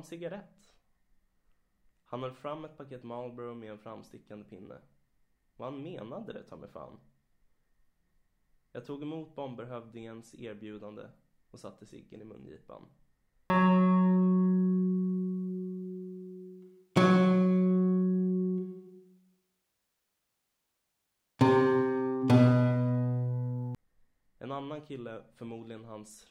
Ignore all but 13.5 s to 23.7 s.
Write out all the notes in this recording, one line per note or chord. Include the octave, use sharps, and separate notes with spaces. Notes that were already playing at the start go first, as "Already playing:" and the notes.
Already playing: F#3
F#3
C3
B2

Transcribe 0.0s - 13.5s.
cigarett. Han höll fram ett paket Marlboro med en framstickande pinne. Och han menade det, ta mig fan. Jag tog emot bomberhövdingens erbjudande och satte ciggen i mungipan.